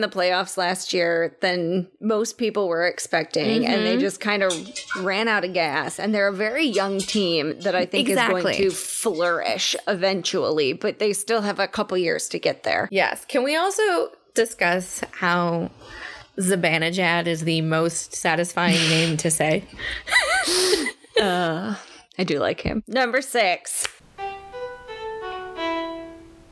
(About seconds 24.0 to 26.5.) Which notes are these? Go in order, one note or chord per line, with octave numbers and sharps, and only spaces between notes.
G4
B4
A4
F#4
E4